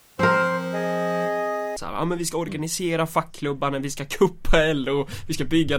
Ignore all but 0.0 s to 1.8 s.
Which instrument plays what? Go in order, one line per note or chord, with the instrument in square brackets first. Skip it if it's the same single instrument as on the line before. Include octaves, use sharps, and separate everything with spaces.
[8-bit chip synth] F3 [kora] C4 A#4 [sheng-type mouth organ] C5
[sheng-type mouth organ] G#4 D#5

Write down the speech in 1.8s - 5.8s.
Så här, ja men vi ska organisera fackklubbarna, vi ska kuppa LO, vi ska bygga